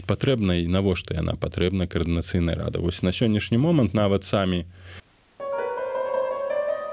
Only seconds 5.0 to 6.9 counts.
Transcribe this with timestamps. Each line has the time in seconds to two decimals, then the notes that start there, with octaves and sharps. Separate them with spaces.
5.40 C#5
5.52 A#4
5.58 B4
5.77 C5
5.95 C5
6.05 C#5
6.14 C5
6.31 C#5
6.50 D5
6.68 D#5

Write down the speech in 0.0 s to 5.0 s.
патрэбна і навошта яна патрэбна каардынацыйная рада вось на сённяшні момант нават самі